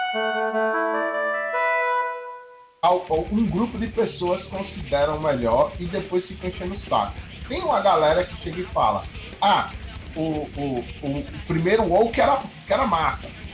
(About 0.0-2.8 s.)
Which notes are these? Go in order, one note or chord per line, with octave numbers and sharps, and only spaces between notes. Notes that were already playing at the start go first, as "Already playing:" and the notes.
Already playing: F#5
A3
A3
A3
E4
D5
D5
E5
B4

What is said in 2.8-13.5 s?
um grupo de pessoas consideram melhor e depois fica enchendo o saco. Tem uma galera que chega e fala: Ah, o, o, o primeiro WoW que era, que era massa.